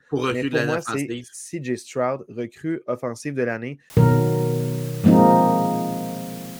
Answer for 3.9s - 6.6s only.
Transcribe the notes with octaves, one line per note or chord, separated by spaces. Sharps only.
B2 D#3 F#3 A#4
F3 G#3 A#3 C4 D#4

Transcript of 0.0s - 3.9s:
Pour recrue de c'est CJ Stroud, recrue offensive de l'année.